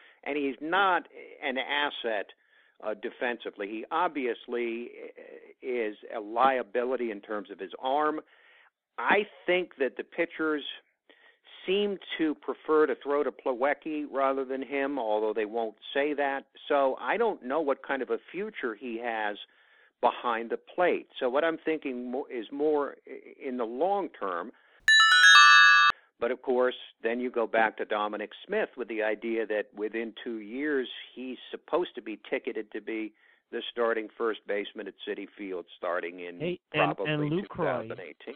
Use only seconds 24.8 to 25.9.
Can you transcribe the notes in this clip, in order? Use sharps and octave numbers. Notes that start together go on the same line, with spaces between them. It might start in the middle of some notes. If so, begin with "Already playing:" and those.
A6
E6
F#6
G#6
D6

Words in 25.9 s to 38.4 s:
But of course, then you go back to Dominic Smith with the idea that within two years he's supposed to be ticketed to be the starting first baseman at Citi Field starting in Hey, and- probably and Lucroy- 2018.